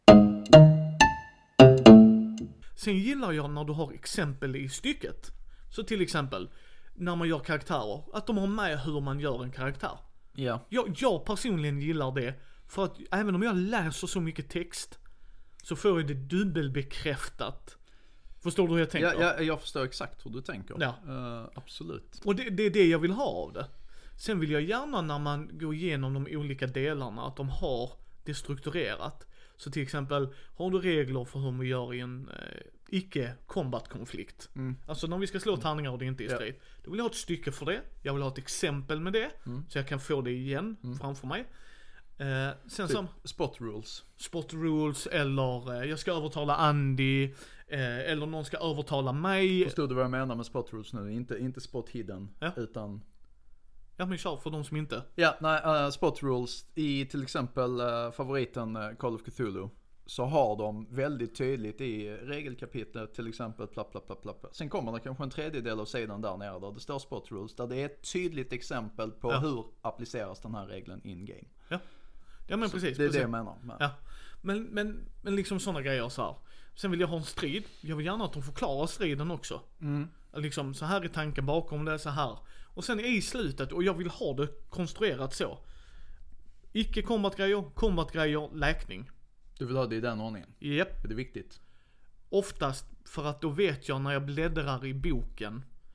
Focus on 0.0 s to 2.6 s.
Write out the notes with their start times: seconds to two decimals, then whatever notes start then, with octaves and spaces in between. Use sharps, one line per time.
0.08 G#2
0.53 D#3
1.01 A5
1.60 C3
1.86 A2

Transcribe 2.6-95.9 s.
Sen gillar jag när du har exempel i stycket. Så till exempel, när man gör karaktärer, att de har med hur man gör en karaktär. ja. Jag, jag personligen gillar det. För att även om jag läser så mycket text så får jag det dubbelbekräftat. Förstår du hur jag tänker? Ja, ja, jag förstår exakt hur du tänker. Ja. Eh, absolut. Och det, det är det jag vill ha av det. Sen vill jag gärna när man går igenom de olika delarna att de har det strukturerat. Så till exempel, har du regler för hur man gör i en eh, icke-combat-konflikt? Alltså när vi ska slå tärningar och det inte är Ja. strid. Då vill jag ha ett stycke för det. Jag vill ha ett exempel med det. Så jag kan få det igen framför mig. Eh, sen som Typ spot rules. spot rules eller eh, jag ska övertala Andy. Eh, eller någon ska övertala mig. Förstod du vad jag menar med spot rules nu? Inte, inte spot hidden, Ja. utan Ja men kör för de som inte. Ja, nej, eh, spot rules i till exempel eh, favoriten eh, Call of Cthulhu. Så har de väldigt tydligt i regelkapitlet till exempel pla pla pla pla. pla. Sen kommer det kanske en tredjedel av sidan där nere där det står spot rules. Där det är ett tydligt exempel på Ja. hur appliceras den här regeln in game. Ja. Ja men precis. Det är precis. det jag menar. Med. Ja. Men, men, men liksom sådana grejer så här. Sen vill jag ha en strid. Jag vill gärna att de förklarar striden också. Mm. Liksom så här är tanken bakom det, så här. Och sen i slutet, och jag vill ha det konstruerat så. Icke combat-grejer, combat-grejer, läkning. Du vill ha det i den ordningen. Japp. Är det viktigt? Oftast för att då vet jag när jag bläddrar i boken.